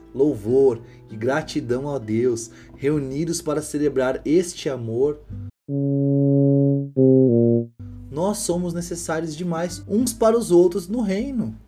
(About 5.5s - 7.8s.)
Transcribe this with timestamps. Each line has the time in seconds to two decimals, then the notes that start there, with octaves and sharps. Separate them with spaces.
5.70 C#3
6.97 C3
7.29 A#2